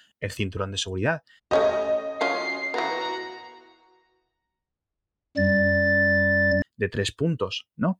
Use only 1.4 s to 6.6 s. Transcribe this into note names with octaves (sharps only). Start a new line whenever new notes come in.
A3 C#4 G4 D#5
F#3 C#4 F4 C7
E3 B3 F#4 A#5
F#2 G3 A6